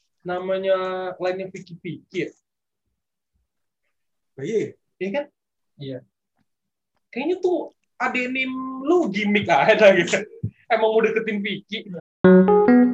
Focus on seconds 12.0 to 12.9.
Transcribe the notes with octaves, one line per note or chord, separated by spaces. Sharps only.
F#3
G#4
B3